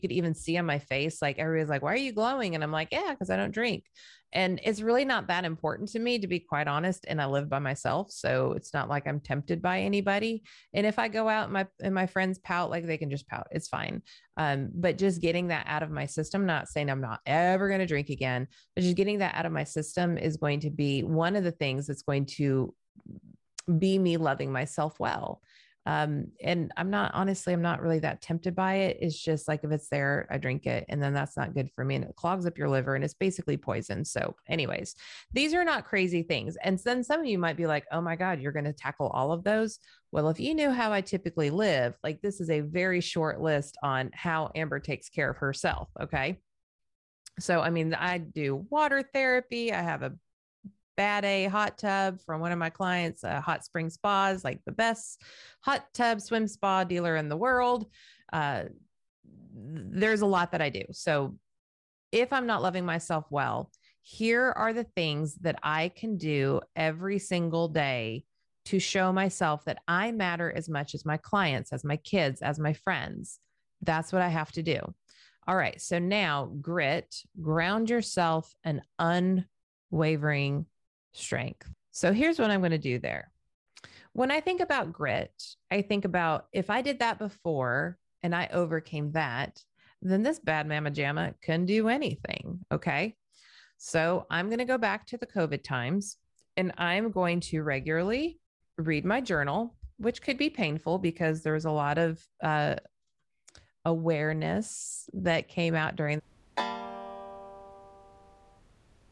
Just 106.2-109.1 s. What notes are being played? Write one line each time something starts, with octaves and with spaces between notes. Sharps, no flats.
G3 A#3 A5 B5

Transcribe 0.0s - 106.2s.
could even see on my face, like everybody's like, why are you glowing? And I'm like, yeah, because I don't drink. And it's really not that important to me, to be quite honest. And I live by myself. So it's not like I'm tempted by anybody. And if I go out and my, and my friends pout, like they can just pout, it's fine. Um, but just getting that out of my system, not saying I'm not ever going to drink again, but just getting that out of my system is going to be one of the things that's going to be me loving myself well. Um, and I'm not honestly, I'm not really that tempted by it. It's just like if it's there, I drink it, and then that's not good for me, and it clogs up your liver, and it's basically poison. So, anyways, these are not crazy things. And then some of you might be like, "Oh my God, you're going to tackle all of those." Well, if you knew how I typically live, like this is a very short list on how Amber takes care of herself. Okay. So, I mean, I do water therapy. I have a bad A hot tub from one of my clients, uh, Hot Spring Spas, like the best hot tub swim spa dealer in the world. Uh, there's a lot that I do. So if I'm not loving myself well, here are the things that I can do every single day to show myself that I matter as much as my clients, as my kids, as my friends. That's what I have to do. All right. So now, grit, ground yourself an unwavering strength. So here's what I'm going to do there. When I think about grit, I think about if I did that before and I overcame that, then this bad mama jamma can do anything. Okay. So I'm going to go back to the COVID times and I'm going to regularly read my journal, which could be painful because there's a lot of, uh, awareness that came out during